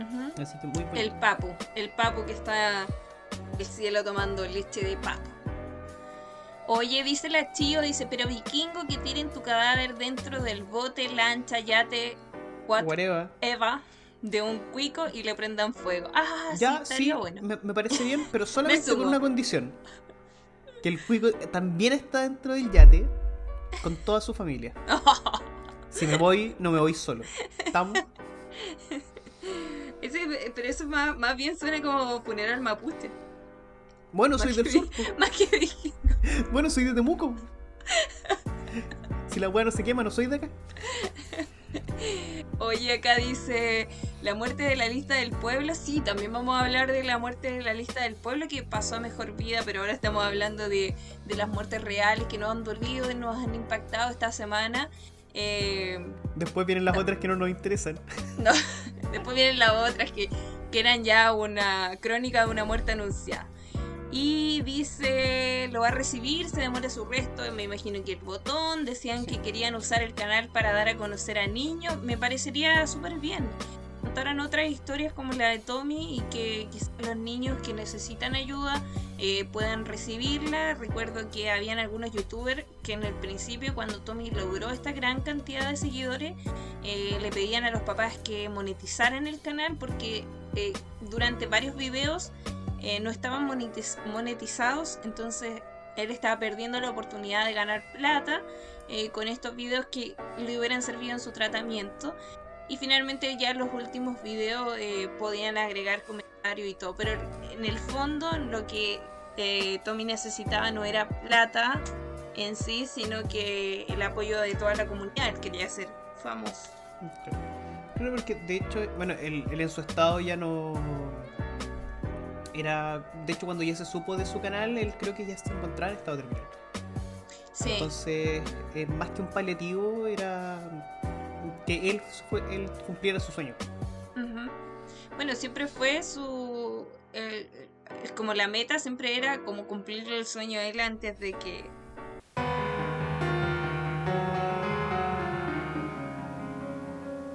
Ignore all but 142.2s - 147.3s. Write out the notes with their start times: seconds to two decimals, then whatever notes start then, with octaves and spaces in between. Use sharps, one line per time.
142.37 D#2 B3 B4
142.58 G#3
142.79 D#3
143.00 D#2
143.21 D#3 F4
143.43 D#2
143.64 D#3
143.85 D#3
144.06 D#2 F#3 F#4
144.28 D#2
144.34 F#3 F#4
144.49 G#3
144.63 G#3 G#4
144.70 D#2
144.91 D#2 F#3 F#4
145.12 D#2
145.19 F4
145.33 D#2
145.48 D#4
145.55 D#3
145.75 G#3 D#4
145.97 C#3
146.18 F2
146.39 G#3
146.61 C#4
146.82 F2
147.03 C#4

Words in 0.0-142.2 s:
Así que muy bonito. El papu, el papu que está el cielo tomando leche de papu. Oye, dice la Chío, dice, pero vikingo que tiren tu cadáver dentro del bote, lancha, yate, Whatever. whatever, de un cuico y le prendan fuego. Ah, Ya, sí, sí, bueno. me, me parece bien, pero solamente con una condición. Que el cuico también está dentro del yate con toda su familia. Si me voy, no me voy solo. ¿Estamos? Ese- pero eso más, más bien suena como poner al mapuche. Bueno, soy del sur. Más que. Bueno, soy de Temuco. Si la weá no se quema, no soy de acá. Oye, acá dice la muerte de la lista del pueblo. Sí, también vamos a hablar de la muerte de la lista del pueblo que pasó a mejor vida, pero ahora estamos hablando de, de las muertes reales que nos han dolido y nos han impactado esta semana. Eh, Después vienen las otras que no nos interesan. no, después vienen las otras que, que eran ya una crónica de una muerte anunciada. Y dice, lo va a recibir, se demora su resto, me imagino que el botón, decían que querían usar el canal para dar a conocer a niños, me parecería súper bien. Contaran otras historias como la de Tommy y que quizás los niños que necesitan ayuda eh, puedan recibirla. Recuerdo que habían algunos youtubers que en el principio cuando Tommy logró esta gran cantidad de seguidores eh, le pedían a los papás que monetizaran el canal porque eh, durante varios videos eh, no estaban monetiz- monetizados, entonces él estaba perdiendo la oportunidad de ganar plata eh, con estos videos que le hubieran servido en su tratamiento. Y finalmente ya los últimos videos eh, podían agregar comentarios y todo, pero en el fondo lo que Tommy necesitaba no era plata en sí, sino que el apoyo de toda la comunidad, él quería ser famoso. Claro, porque de hecho, bueno, él en su estado ya no. Era. De hecho, cuando ya se supo de su canal, él creo que ya se encontraba en estado terminal. Sí. Entonces, eh, más que un paliativo, era que él, él cumpliera su sueño. Ujú. Bueno, siempre fue su. el- el- como la meta siempre era como cumplir el sueño a él antes de que